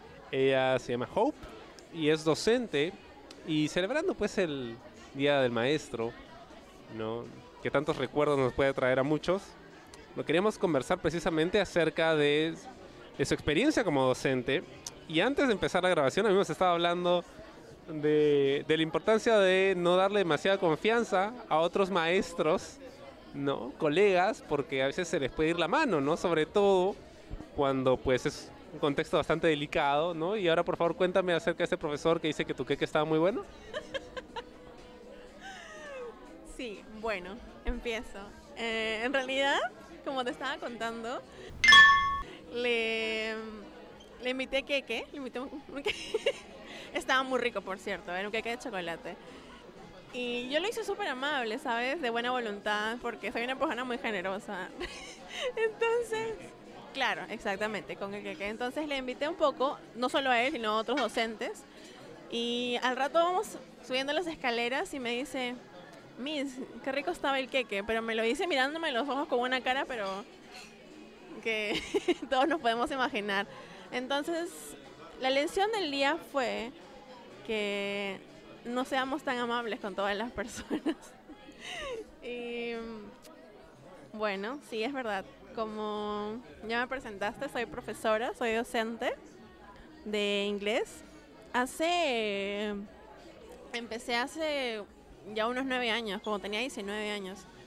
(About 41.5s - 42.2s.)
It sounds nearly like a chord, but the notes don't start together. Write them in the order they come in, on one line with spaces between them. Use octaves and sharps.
C7 A6 C#6